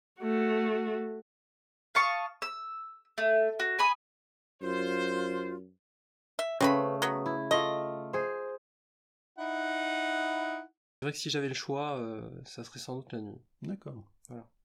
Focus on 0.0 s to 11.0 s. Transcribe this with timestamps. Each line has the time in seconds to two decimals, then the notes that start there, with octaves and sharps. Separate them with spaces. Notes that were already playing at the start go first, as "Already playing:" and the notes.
0.22 A3 F#4
1.95 F5 A5 C#6 D#6
2.42 E6
3.18 A3
3.60 F#4
3.79 G#5 B5 D#6
4.62 F#2 F4 C5
6.39 E5
6.60 C#3 A3 C4 B4 B5
7.02 F#3 B3
7.26 E4
7.51 A3 F4 D#5
8.13 G#4 C5
9.38 D#4 E4 F#5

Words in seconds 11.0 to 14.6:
vrai que si j'avais le choix, euh, ça serait sans doute la nuit. D'accord. Voilà.